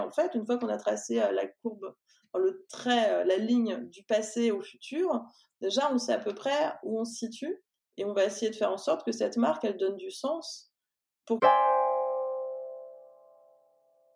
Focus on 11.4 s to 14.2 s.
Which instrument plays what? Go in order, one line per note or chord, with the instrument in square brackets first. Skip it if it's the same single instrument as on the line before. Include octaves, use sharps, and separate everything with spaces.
[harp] C5 D5 E5 G5 G#5